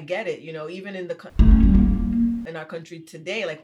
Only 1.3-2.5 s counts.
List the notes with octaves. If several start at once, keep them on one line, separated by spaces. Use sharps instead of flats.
A3
C#4
G3
A#3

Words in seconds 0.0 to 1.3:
get it you know even in the